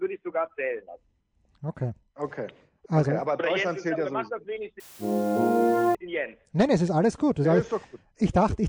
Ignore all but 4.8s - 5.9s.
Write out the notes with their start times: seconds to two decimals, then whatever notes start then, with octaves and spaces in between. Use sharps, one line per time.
5.01 G#2 F4
5.36 A#2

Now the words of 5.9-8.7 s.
in Jens. nein, es ist alles gut. Ja, alles, ist gut. ich dachte, ich